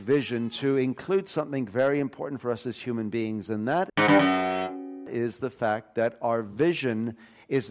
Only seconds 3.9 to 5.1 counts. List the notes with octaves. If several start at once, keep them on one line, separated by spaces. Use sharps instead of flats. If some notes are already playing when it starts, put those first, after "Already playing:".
G#2
G2
F#2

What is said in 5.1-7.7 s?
is the fact that our vision is